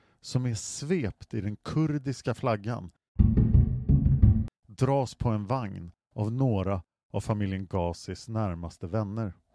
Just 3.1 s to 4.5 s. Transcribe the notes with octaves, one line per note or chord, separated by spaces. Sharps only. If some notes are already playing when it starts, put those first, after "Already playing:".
A2
A#2
B2
C#3
C3
A2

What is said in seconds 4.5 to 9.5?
dras på en vagn av några av familjen Ghazis närmaste vänner.